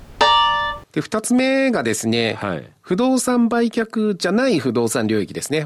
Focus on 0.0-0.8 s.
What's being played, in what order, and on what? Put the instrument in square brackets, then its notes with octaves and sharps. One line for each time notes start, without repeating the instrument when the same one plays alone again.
[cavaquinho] D5 A#5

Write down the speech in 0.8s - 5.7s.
で、二つ目がですね、はい、不動産売却じゃない不動産領域ですね。